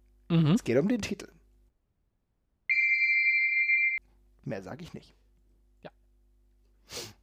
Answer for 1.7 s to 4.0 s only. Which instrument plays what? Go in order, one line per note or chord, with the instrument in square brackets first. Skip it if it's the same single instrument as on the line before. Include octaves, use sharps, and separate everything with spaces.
[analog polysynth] C7 D7